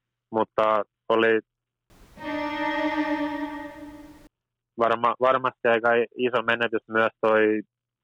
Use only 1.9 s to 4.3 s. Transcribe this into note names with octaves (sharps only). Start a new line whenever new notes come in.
D4 D#4